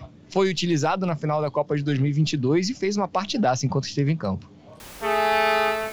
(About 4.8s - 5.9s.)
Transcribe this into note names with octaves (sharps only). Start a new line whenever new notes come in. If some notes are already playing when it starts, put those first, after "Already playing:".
A3 G#4